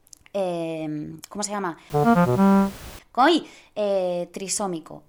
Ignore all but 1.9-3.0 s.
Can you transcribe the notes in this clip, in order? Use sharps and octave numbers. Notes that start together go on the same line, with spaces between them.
D3
A#3
F3
B2
G3